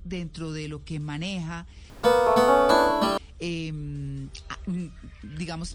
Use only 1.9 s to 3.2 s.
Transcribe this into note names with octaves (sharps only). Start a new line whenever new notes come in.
A#3 B3
A3
B3
C#4
D4 E4
G3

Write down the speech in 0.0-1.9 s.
dentro de lo que maneja,